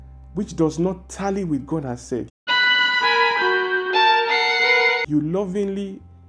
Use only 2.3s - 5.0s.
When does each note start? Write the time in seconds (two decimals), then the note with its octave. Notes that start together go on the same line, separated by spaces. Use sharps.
2.48 B5 F#6
3.02 A#4 G#5
3.38 F#4 G6
3.93 A#4 A5
4.29 F#5 C7
4.61 A#4 B4